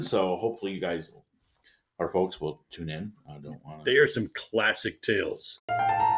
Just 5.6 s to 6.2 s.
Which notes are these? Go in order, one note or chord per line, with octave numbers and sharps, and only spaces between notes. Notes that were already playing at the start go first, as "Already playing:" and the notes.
F5
G5
A5
A#5